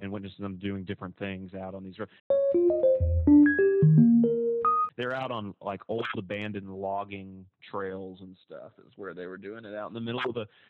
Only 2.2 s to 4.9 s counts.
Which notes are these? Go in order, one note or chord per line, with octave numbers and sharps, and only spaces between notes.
C#5
F4
D#5
C5
E2
D4
G#6
G4
D#3
A#3
A#4
D#6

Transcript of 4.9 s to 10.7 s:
They're out on like old abandoned logging trails and stuff. Is where they were doing it out in the middle of a